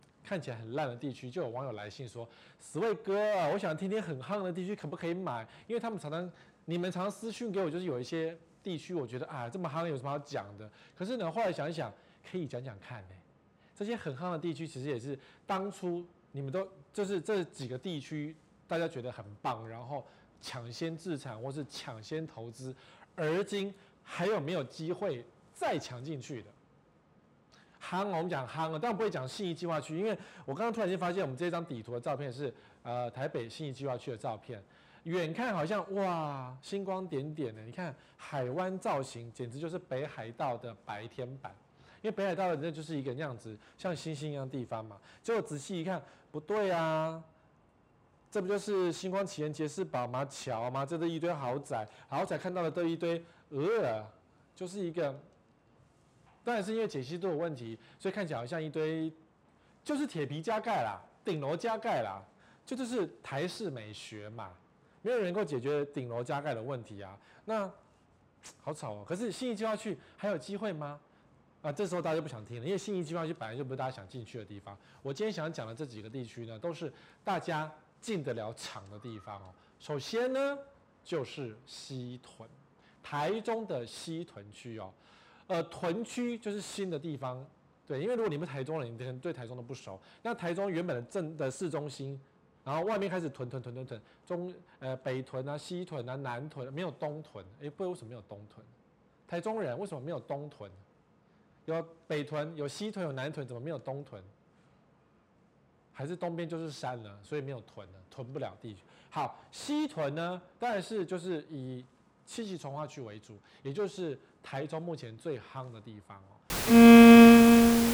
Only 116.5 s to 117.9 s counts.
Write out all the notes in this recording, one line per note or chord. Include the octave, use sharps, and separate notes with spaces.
A#3